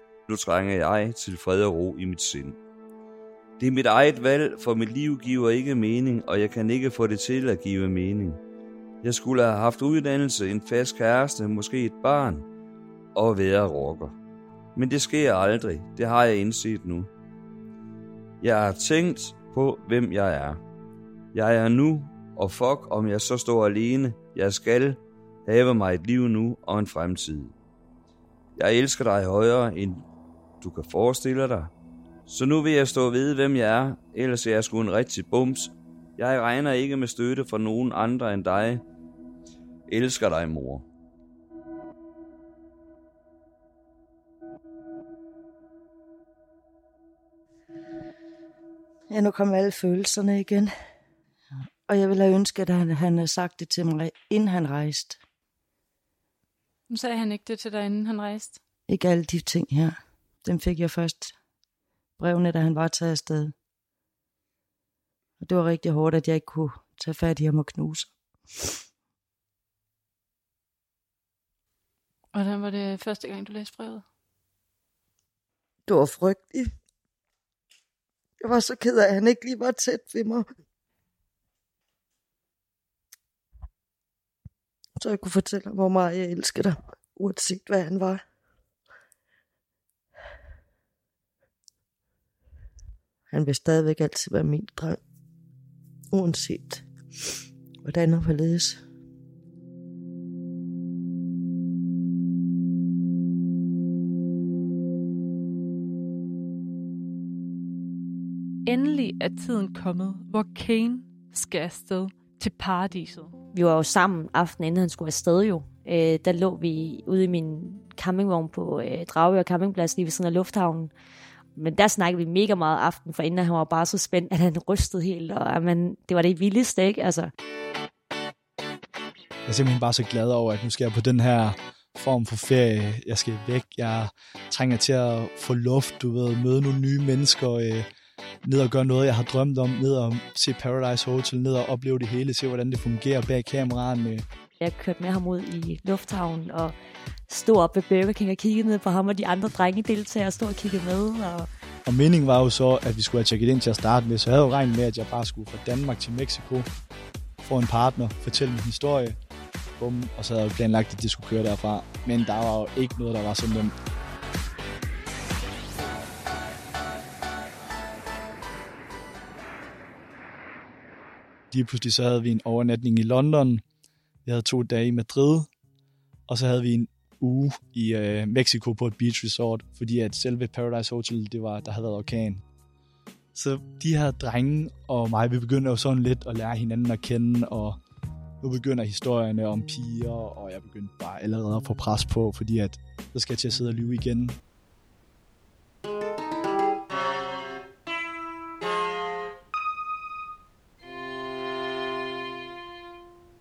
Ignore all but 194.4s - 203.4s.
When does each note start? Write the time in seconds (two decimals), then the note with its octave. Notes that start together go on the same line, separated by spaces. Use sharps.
195.84 G#3
196.01 A4
196.18 D#4
196.32 E4
196.44 G3
196.59 G#4
196.90 C3 F#3
197.87 E4
198.61 F3 G#3 G#4
199.54 D#6
200.85 C3 F4 C6